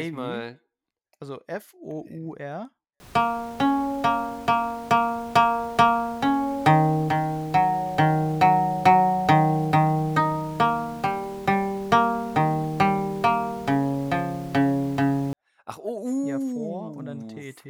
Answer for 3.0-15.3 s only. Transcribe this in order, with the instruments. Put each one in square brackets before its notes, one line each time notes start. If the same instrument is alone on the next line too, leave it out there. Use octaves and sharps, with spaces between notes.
[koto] A#3
C#4
A#3
A#3
A#3
A#3
A#3
C#4
D#3
D#3
F#3
D#3
F#3
F#3
D#3
D#3
D#4
A#3
G3
G3
A#3
D#3
G3
A#3
C#3
F3
C#3
C#3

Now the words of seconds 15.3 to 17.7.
Ach, oh, uh. Ja, vor und dann TET.